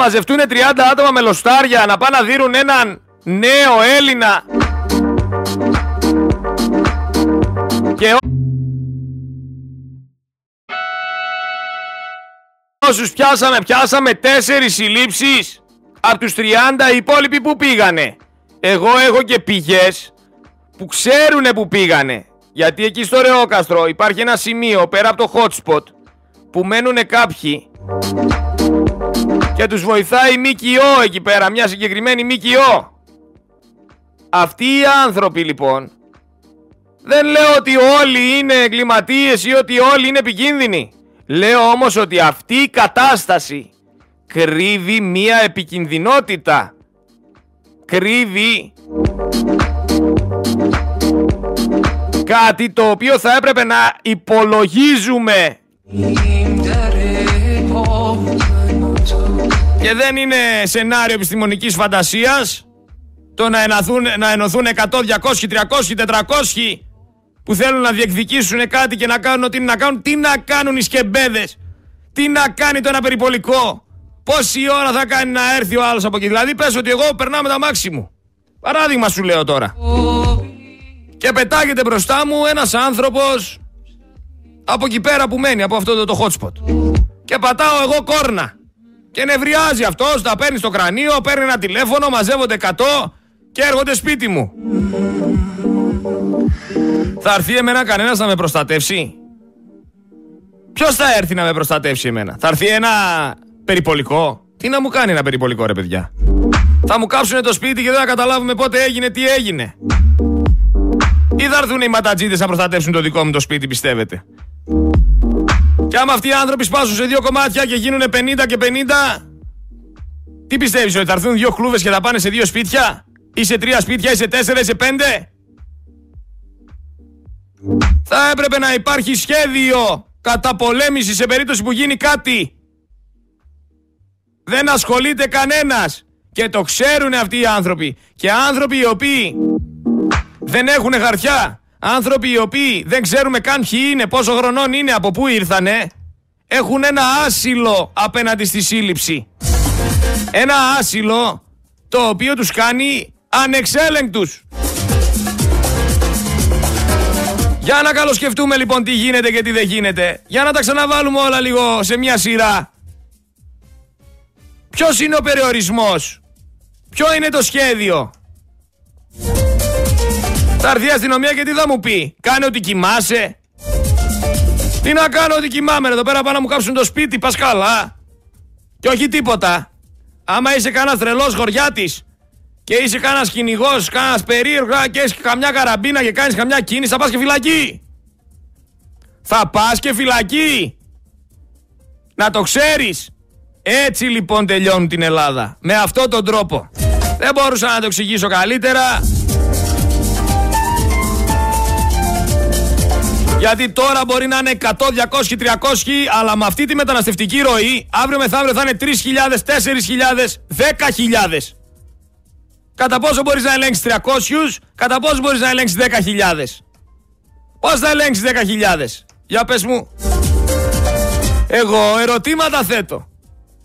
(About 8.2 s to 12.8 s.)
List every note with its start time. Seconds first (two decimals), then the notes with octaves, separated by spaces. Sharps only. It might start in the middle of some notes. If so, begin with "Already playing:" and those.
8.23 E2 C3
10.69 E5 F#5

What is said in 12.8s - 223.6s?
όσους πιάσαμε, πιάσαμε τέσσερις συλλήψεις από τους 30 οι υπόλοιποι που πήγανε. Εγώ έχω και πηγές που ξέρουνε που πήγανε. Γιατί εκεί στο Ρεόκαστρο υπάρχει ένα σημείο πέρα από το hotspot που μένουν κάποιοι και τους βοηθάει η ΜΚΟ εκεί πέρα, μια συγκεκριμένη ΜΚΟ. Αυτοί οι άνθρωποι λοιπόν δεν λέω ότι όλοι είναι εγκληματίες ή ότι όλοι είναι επικίνδυνοι. Λέω όμως ότι αυτή η κατάσταση κρύβει μία επικινδυνότητα. Κρύβει κάτι το οποίο θα έπρεπε να υπολογίζουμε. Και δεν είναι σενάριο επιστημονικής φαντασίας το να ενωθούν, να ενωθούν 100, 200, 300, 400 που θέλουν να διεκδικήσουν κάτι και να κάνουν ό,τι είναι να κάνουν. Τι να κάνουν οι σκεμπέδες; Τι να κάνει το ένα περιπολικό; Πόση ώρα θα κάνει να έρθει ο άλλος από εκεί; Δηλαδή πες ότι εγώ περνάω με τα μάξι μου. Παράδειγμα σου λέω τώρα. Και πετάγεται μπροστά μου ένας άνθρωπος από εκεί πέρα που μένει, από αυτό το, το hotspot. Και πατάω εγώ κόρνα. Και νευριάζει αυτός, τα παίρνει στο κρανίο, παίρνει ένα τηλέφωνο, μαζεύονται 100 και έρχονται σπίτι μου. Θα έρθει εμένα κανένας να με προστατεύσει; Ποιος θα έρθει να με προστατεύσει εμένα; Θα έρθει ένα περιπολικό; Τι να μου κάνει ένα περιπολικό ρε παιδιά; Θα μου κάψουνε το σπίτι και δεν θα καταλάβουμε πότε έγινε, τι έγινε. Ή θα έρθουν οι ματατζίδες να προστατεύσουν το δικό μου το σπίτι πιστεύετε; Και άμα αυτοί οι άνθρωποι σπάσουν σε δύο κομμάτια και γίνουν 50 και 50, τι πιστεύεις ότι θα έρθουν δύο κλούβες και θα πάνε σε δύο σπίτια, ή σε τρία σπίτια, ή σε τέσσερα, ή σε πέντε; Θα έπρεπε να υπάρχει σχέδιο καταπολέμησης σε περίπτωση που γίνει κάτι. Δεν ασχολείται κανένας. Και το ξέρουν αυτοί οι άνθρωποι. Και άνθρωποι οι οποίοι δεν έχουν χαρτιά, άνθρωποι οι οποίοι δεν ξέρουμε καν ποιοι είναι, πόσο χρονών είναι, από πού ήρθανε, έχουν ένα άσυλο απέναντι στη σύλληψη. Ένα άσυλο το οποίο τους κάνει ανεξέλεγκτους. Για να καλοσκεφτούμε λοιπόν τι γίνεται και τι δεν γίνεται. Για να τα ξαναβάλουμε όλα λίγο σε μια σειρά. Ποιος είναι ο περιορισμός; Ποιο είναι το σχέδιο; Θα έρθει η αστυνομία και τι θα μου πει. Κάνε ότι κοιμάσαι. Τι να κάνω ότι κοιμάμαι εδώ πέρα πάνω να μου κάψουν το σπίτι. Πας καλά. Και όχι τίποτα. Άμα είσαι κανένας τρελός γοριάτης και είσαι κανένας κυνηγός, κανένας περίεργο και έχεις καμιά καραμπίνα και κάνεις καμιά κίνηση, θα πας και φυλακή. Θα πας και φυλακή. Να το ξέρεις. Έτσι λοιπόν τελειώνουν την Ελλάδα. Με αυτόν τον τρόπο. Δεν μπορούσα να το εξηγήσω καλύτερα. Γιατί τώρα μπορεί να είναι 100, 200, 300, αλλά με αυτή τη μεταναστευτική ροή, αύριο μεθαύριο θα είναι 3.000, 4.000, 10.000. Κατά πόσο μπορείς να ελέγξεις 300, κατά πόσο μπορείς να ελέγξεις 10.000. Πώς θα ελέγξεις 10.000. Για πες μου. Εγώ ερωτήματα θέτω.